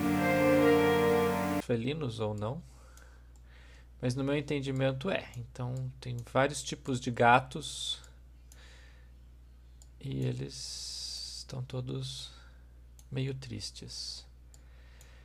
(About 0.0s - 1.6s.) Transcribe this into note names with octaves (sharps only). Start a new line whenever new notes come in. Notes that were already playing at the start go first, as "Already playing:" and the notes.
Already playing: F#2 D3 F#3 A#3 D4
C5
A#4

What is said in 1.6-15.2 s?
felinos ou não, mas no meu entendimento é. Então tem vários tipos de gatos e eles estão todos meio tristes.